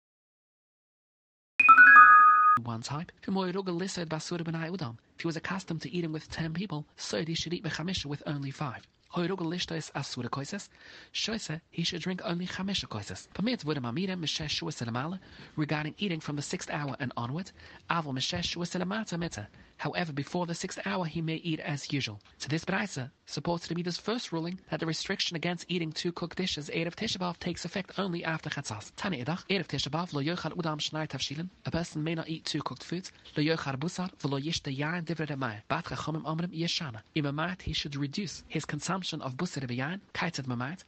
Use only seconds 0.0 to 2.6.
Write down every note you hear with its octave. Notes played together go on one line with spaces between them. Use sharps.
D#7
E6
F#6
G#6
D#6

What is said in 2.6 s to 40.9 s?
one type. If hoyrugel lised basura ben udam. If he was accustomed to eating with ten people, so he should eat bechamisha with only five. He should drink only chamisha koises. Permit wurde mamire mishesh shua selamala regarding eating from the sixth hour and onward. Aval mishesh shua selamata meta. However, before the sixth hour, he may eat as usual. So this Braisa supports Rabbida's first ruling that the restriction against eating two cooked dishes, Erev Tisha B'Av, takes effect only after Chatzas. Tani Edach, Erev Tisha B'Av, lo yochal udam shnai tavshilin. A person may not eat two cooked foods. Lo yochal busar, v'lo yishta yain divrei demai. Bat chachomim omrim yeshana. Im amat, he should reduce his consumption of busar b'yain, kaitzad mamat.